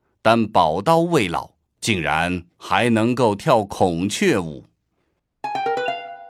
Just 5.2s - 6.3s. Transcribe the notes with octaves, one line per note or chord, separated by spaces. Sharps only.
G#5
G5
A#4
B4
F5